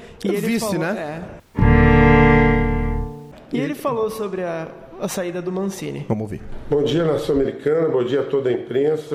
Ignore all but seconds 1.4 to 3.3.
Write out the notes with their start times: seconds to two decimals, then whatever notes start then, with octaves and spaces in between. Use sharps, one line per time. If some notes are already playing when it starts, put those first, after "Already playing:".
1.59 D#1 D3 D#3 A#3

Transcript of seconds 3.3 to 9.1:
É, e ele falou sobre a, a saída do Mancini. Vamos ouvir. Bom dia, Nação Americana, bom dia a toda a imprensa.